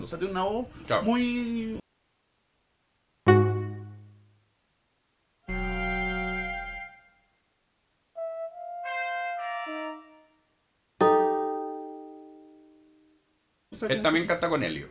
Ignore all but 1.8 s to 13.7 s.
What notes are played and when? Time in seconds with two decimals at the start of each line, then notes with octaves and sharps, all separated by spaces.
3.27 G#2 F#4
5.49 E1 F#3 F5 G5 C7
8.17 E5
8.54 F5
8.85 C5
9.37 D5 E5 A#5
9.67 D#4
11.01 D#4 G4 A4